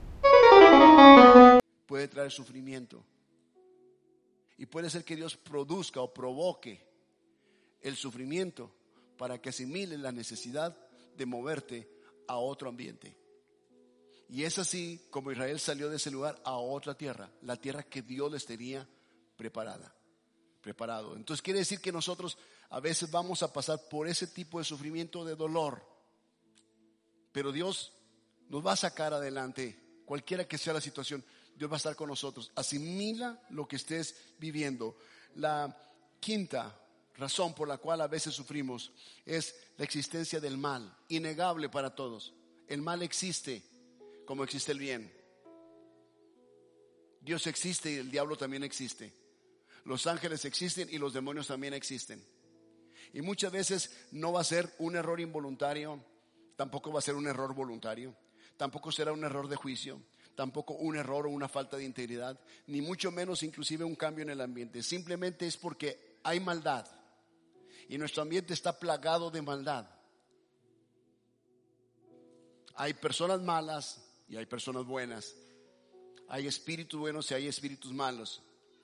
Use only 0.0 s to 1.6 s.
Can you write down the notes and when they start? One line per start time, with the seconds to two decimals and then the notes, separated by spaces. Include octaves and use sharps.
0.24 C#5
0.33 B4
0.42 A#4
0.52 G4
0.61 E4
0.72 C#4
0.80 D#4
0.98 C#4
1.17 B3
1.35 B3